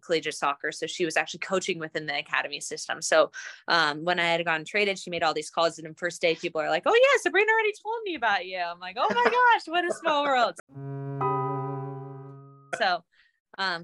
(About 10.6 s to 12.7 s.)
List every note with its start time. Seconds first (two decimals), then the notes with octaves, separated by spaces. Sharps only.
10.73 C#3
11.21 G4 B5 D#6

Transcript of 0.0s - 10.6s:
collegiate soccer. So she was actually coaching within the academy system. So um, when i had gone traded she made all these calls and the first day people are like oh yeah sabrina already told me about you. I'm like oh my gosh what a small world.